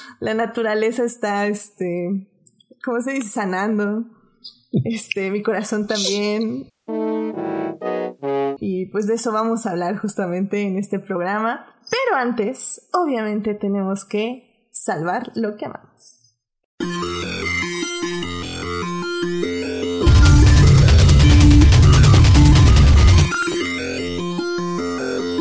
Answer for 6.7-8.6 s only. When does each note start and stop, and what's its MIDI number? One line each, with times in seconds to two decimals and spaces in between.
6.89 7.28 57
6.89 7.28 63
7.33 7.70 45
7.33 7.70 51
7.33 7.70 52
7.33 7.70 55
7.33 7.70 64
7.33 7.70 66
7.81 8.06 54
7.81 8.06 59
7.81 8.06 63
7.81 8.06 68
7.81 8.06 70
7.81 8.06 75
8.22 8.50 49